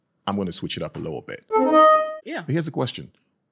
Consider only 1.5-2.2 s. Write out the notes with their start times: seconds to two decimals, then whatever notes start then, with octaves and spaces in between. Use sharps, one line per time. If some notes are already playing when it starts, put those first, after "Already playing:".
1.51 A4
1.58 C4
1.65 D#4
1.72 D#5